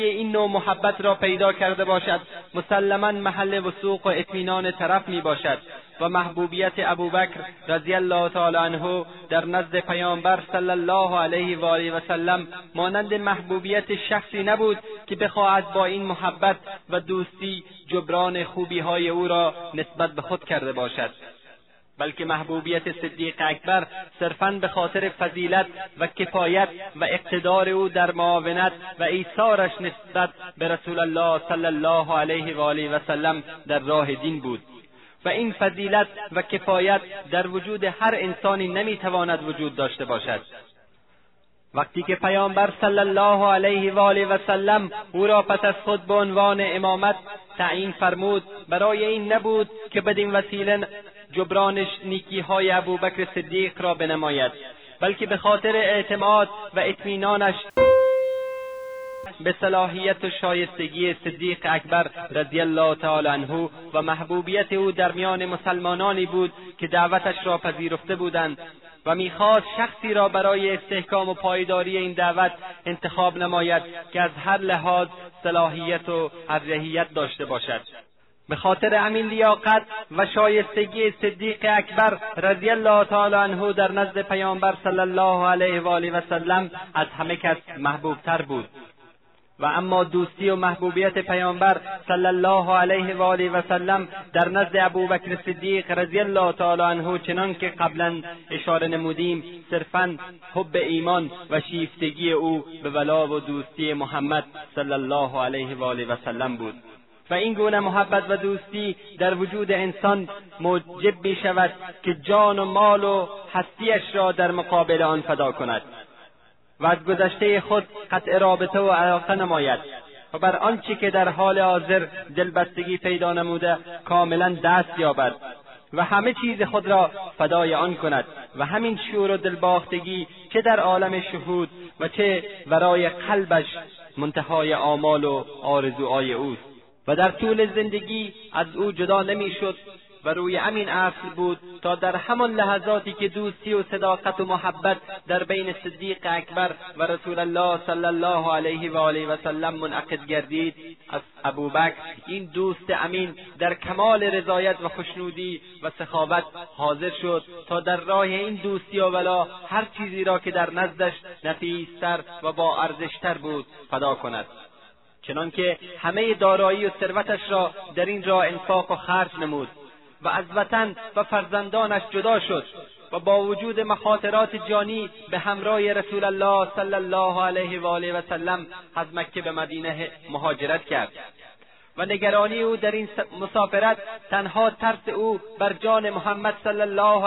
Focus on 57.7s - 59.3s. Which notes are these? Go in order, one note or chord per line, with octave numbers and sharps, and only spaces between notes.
C5